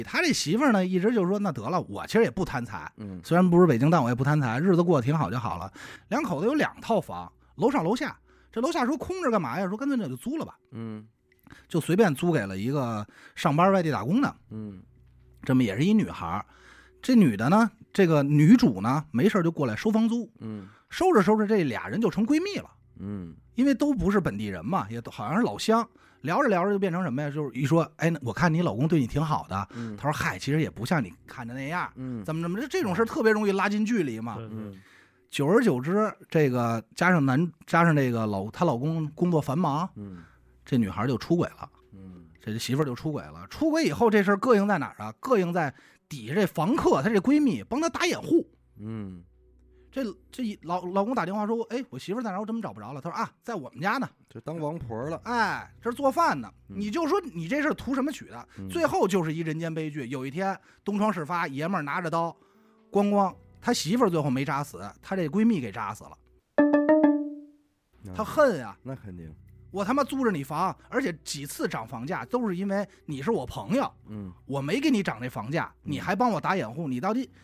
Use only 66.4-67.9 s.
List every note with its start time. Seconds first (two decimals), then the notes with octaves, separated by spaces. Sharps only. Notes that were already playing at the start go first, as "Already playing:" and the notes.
66.58 D4 D5
66.73 D4 D5
66.89 D#4 D#5
67.03 D4 D5